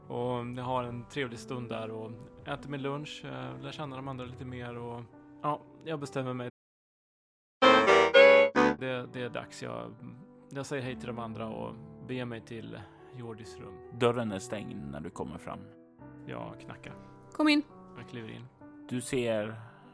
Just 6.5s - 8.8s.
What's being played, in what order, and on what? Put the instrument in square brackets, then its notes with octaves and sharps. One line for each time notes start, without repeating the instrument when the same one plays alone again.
[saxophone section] D#2 A2 A3 C4 A#4 C5
E2 G3 A#4
G2 A3 G#4 B4 C#5
D2 B3